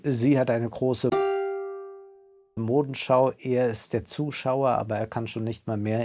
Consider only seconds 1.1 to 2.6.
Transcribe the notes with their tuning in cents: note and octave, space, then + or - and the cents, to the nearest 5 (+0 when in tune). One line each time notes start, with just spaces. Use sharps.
G4 +0 F5 +0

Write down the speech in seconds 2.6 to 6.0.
Modenschau. Er ist der Zuschauer, aber er kann schon nicht mal mehr